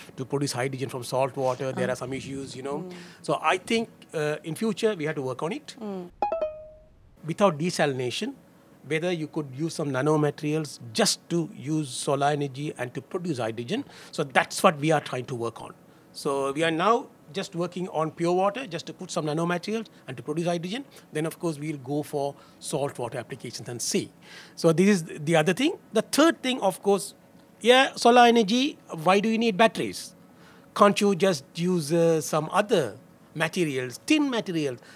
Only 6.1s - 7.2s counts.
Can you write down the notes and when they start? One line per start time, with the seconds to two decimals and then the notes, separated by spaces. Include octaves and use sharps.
6.22 G#5
6.32 E5
6.41 D#5